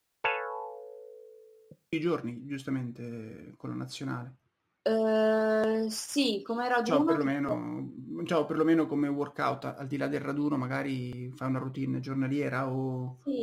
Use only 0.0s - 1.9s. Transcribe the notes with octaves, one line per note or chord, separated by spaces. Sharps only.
A4 B4 C#5 F5 G#5 A5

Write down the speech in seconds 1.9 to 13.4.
i giorni, giustamente, con la nazionale? Uh, sì, come raduno. Cioè, perlomeno, cioè, perlomeno come workout, al di là del raduno, magari fai una routine giornaliera o sì,